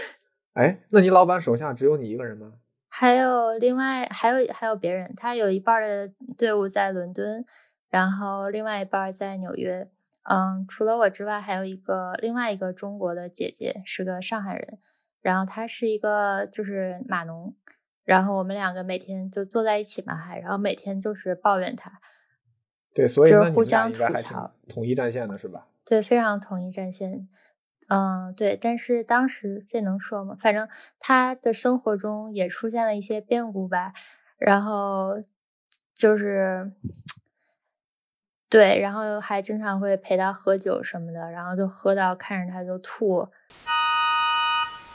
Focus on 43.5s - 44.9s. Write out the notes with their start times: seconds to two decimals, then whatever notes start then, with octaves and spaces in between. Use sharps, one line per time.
43.67 A#5 D#6 F#6